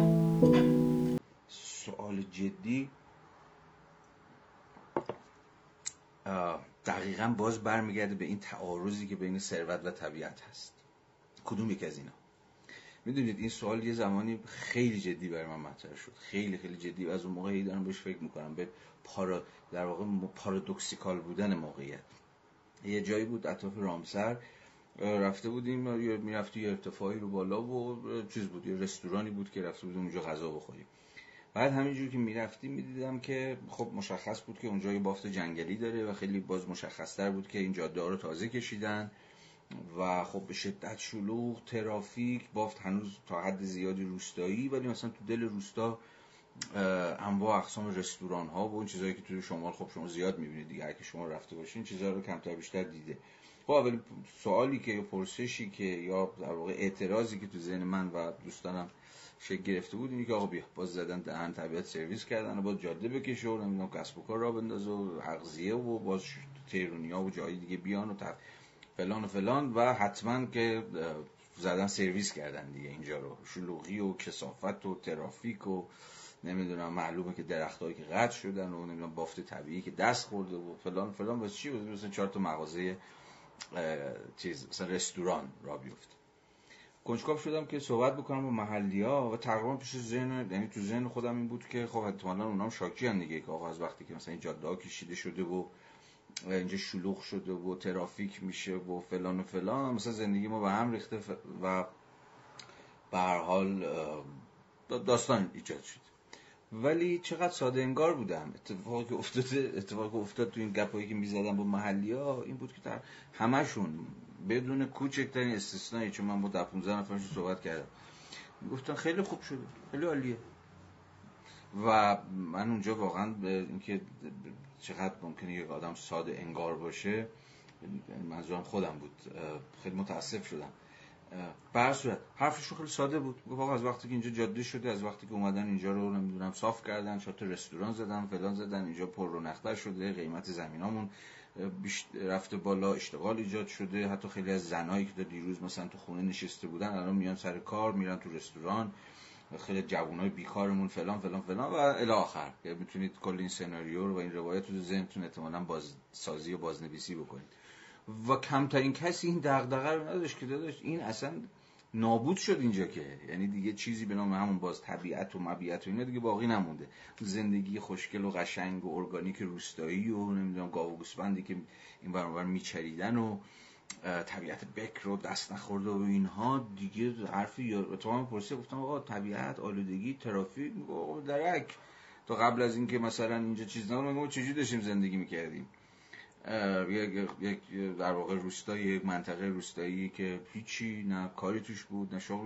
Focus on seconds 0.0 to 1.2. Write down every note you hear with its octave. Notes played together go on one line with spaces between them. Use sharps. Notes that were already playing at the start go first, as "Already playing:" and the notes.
Already playing: E3 A3 E4
D#3 F#3 B3 F#4 B4